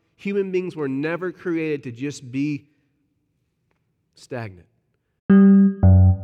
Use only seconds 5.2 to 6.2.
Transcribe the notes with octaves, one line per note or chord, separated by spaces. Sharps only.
G3
F#2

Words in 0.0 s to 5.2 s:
Human beings were never created to just be stagnant.